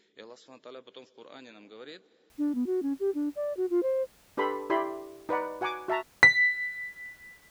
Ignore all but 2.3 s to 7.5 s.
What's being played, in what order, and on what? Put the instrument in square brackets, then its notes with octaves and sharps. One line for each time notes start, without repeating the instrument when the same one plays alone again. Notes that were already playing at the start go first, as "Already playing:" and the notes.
[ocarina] D4
B3
F#4
C#4
G4
D4
D5
F#4
F4
C5
[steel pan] D4 G4 A4 B4 B5 C6
E4 G4 D5 B5 C6
D#4 B4 D5 F#5
F#4 F#5 G#5 A#5 D6
F#4 E5 A5 A#5
[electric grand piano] B6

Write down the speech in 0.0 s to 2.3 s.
И Аллах Субтитры потом в Коране нам говорит–